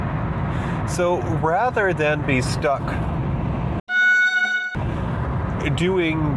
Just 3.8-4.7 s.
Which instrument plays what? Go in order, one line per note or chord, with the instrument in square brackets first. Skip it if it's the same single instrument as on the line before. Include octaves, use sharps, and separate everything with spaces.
[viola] F#5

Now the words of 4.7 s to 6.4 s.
doing